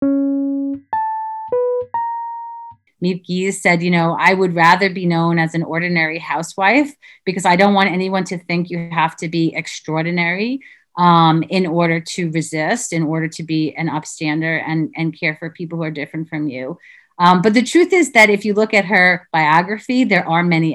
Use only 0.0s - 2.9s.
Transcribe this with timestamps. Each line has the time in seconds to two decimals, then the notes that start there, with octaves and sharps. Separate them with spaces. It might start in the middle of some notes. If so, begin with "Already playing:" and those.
0.02 C#4
0.93 A5
1.52 B4
1.94 A#5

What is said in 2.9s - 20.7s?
Miep Gies, said, you know, I would rather be known as an ordinary housewife because I don't want anyone to think you have to be extraordinary um, in order to resist, in order to be an upstander and, and care for people who are different from you. Um, but the truth is that if you look at her biography, there are many